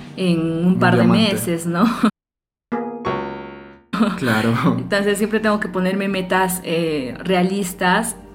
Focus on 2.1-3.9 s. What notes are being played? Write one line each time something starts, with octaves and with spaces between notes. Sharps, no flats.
A#3 B3 G#4
C#2 F#3 C#6